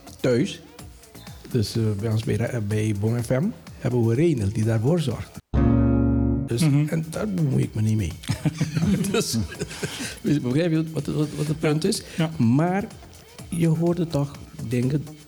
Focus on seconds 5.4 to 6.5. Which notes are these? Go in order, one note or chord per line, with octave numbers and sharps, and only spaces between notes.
C#2 A#2 C#3